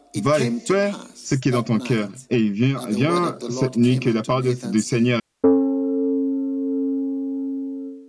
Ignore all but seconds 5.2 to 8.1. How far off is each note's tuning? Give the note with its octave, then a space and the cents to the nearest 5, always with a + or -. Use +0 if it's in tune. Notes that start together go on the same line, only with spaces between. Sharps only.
C#4 -40 A4 +20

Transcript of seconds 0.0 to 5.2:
va et fais ce qui est dans ton cœur. Et il vient, vient cette nuit que la parole du Seigneur